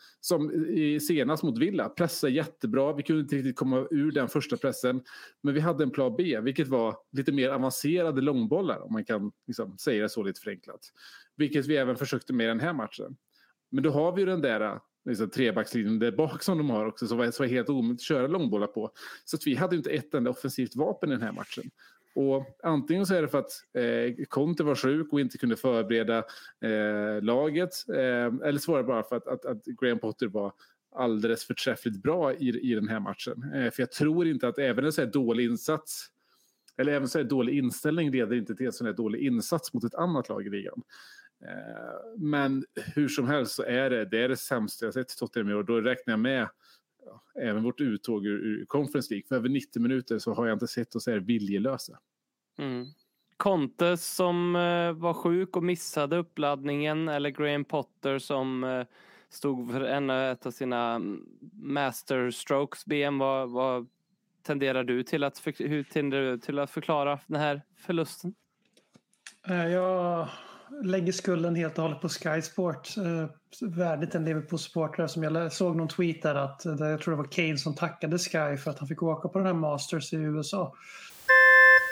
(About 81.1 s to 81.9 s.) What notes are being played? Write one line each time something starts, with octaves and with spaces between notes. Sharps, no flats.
C5 A6